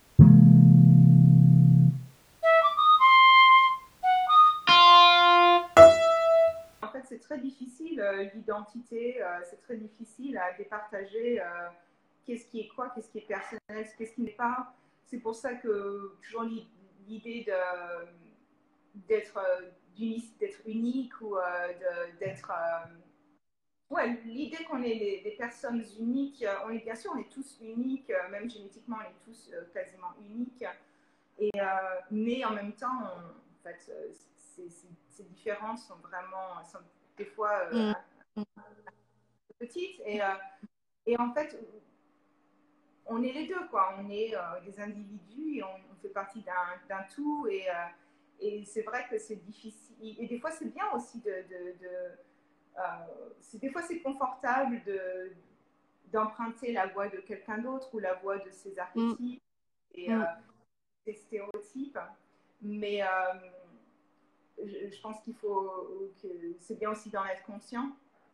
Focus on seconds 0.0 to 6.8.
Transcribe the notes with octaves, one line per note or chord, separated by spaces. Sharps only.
C3 E3 G#3 A#3
E5
D6
D#6
C6
F#5
D#6
F4
E5